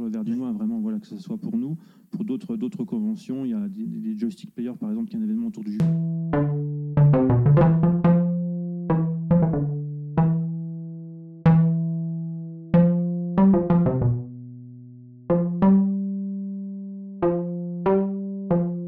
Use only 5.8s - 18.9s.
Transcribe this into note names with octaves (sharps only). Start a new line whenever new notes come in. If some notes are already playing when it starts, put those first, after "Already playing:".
Already playing: E3
D3
D3
C3
B2
D3
F3
E3
F3
F3
E3
F3
E3
D3
E3
E3
F3
G3
F3
F3
C3
B2
F3
G3
F3
G3
F3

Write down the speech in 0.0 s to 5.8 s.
le Verdinois, vraiment, voilà, que ce soit pour nous, pour d'autres d'autres conventions. Il y a des, joystick players, par exemple, qui est un événement autour du jeu